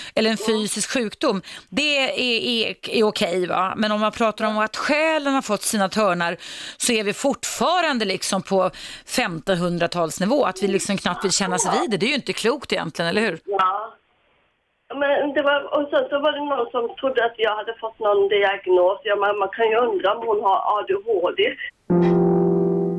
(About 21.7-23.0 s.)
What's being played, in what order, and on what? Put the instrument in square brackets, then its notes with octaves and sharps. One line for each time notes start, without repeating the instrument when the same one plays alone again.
[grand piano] F3 [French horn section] G3 B3 E4 G4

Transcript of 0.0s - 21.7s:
eller en fysisk sjukdom det är, är, är okej va. Men om man pratar om att själen har fått sina törnar så är vi fortfarande liksom på 1500-talsnivå att vi liksom knappt vill kännas vid det. Det är ju inte klokt egentligen, eller hur? Ja. Men det var, och sen så var det någon som trodde att jag hade fått någon diagnos. Ja, man, man kan ju undra om hon har ADHD.